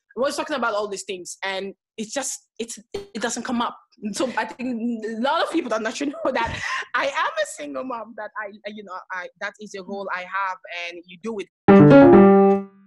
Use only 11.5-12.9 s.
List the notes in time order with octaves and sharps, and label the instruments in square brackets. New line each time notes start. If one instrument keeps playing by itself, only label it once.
[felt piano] G3
D3
C#4
A#2
G3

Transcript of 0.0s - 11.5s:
I'm always talking about all these things, and it's just it's it doesn't come up. So I think a lot of people don't actually know that I am a single mom. That I you know I that is a role I have, and you do it.